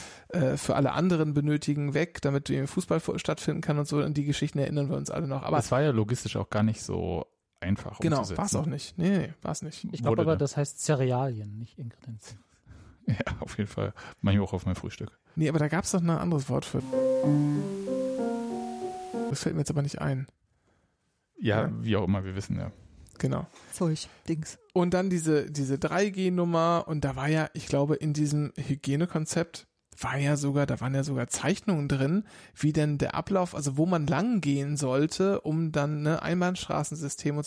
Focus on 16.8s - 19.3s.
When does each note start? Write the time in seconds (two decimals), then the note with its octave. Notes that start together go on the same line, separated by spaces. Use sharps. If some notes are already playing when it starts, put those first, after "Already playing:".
Already playing: C3
16.93 C4
17.23 D3
17.55 G3
17.87 C4
18.18 A#3
18.50 F#4
18.81 F#4
19.13 A#3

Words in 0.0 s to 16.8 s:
äh, für alle anderen benötigen, weg, damit Fußball stattfinden kann und so. An die Geschichten erinnern wir uns alle noch. Aber es war ja logistisch auch gar nicht so einfach genau, umzusetzen. Genau, war es auch nicht. Nee, nee war es nicht. Ich glaube aber, das heißt Cerealien, nicht Ingredienzien. Ja, auf jeden Fall. Manchmal auch auf mein Frühstück. Nee, aber da gab es doch ein anderes Wort für.